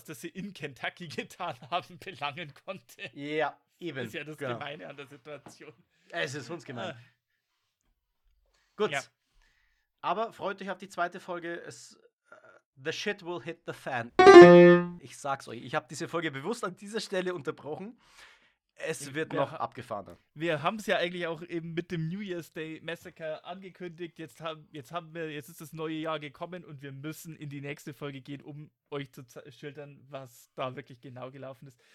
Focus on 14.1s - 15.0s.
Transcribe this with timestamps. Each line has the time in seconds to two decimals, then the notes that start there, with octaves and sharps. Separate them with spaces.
14.19 F#4
14.27 G4
14.34 F4
14.41 F3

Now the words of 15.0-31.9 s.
Ich sag's euch. Ich habe diese Folge bewusst an dieser Stelle unterbrochen. Es wird noch abgefahrener. Wir haben es ja eigentlich auch eben mit dem New Year's Day Massacre angekündigt. Jetzt haben, jetzt haben wir, jetzt ist das neue Jahr gekommen und wir müssen in die nächste Folge gehen, um euch zu schildern, was da wirklich genau gelaufen ist.